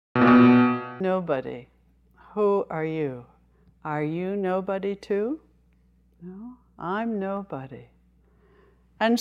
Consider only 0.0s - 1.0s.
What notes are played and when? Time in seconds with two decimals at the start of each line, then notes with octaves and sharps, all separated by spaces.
0.15 B2
0.21 A#2
0.27 B2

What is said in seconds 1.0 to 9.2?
nobody. Who are you? Are you nobody too? No, I'm nobody. And